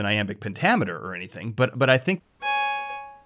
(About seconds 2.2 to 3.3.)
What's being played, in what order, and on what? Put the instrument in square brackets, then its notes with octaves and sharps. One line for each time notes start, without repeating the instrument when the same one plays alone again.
[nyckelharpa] C#5 G#5